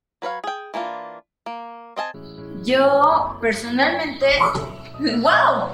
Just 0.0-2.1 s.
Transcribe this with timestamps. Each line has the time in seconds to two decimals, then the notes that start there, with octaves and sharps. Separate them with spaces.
0.22 F#3 B4 C#5 F5
0.44 G#4 G5
0.74 E3 A#3 D4 F4
1.46 A#3
1.96 C4 D#5 G#5 A5